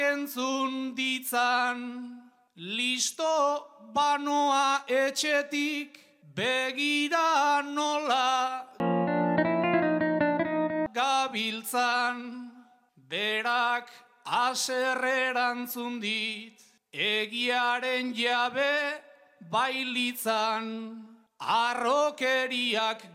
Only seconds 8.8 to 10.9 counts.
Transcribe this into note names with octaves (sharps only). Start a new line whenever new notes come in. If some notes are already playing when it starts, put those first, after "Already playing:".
Already playing: F3 A#3 C#4
D4
D#4
E4
F4
E4
D#4
D#4
D4
E4
D#4
D#4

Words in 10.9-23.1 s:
gabiltzan, berak aserrerantzun dit, egiaren jabe bailitzan, arrokeriak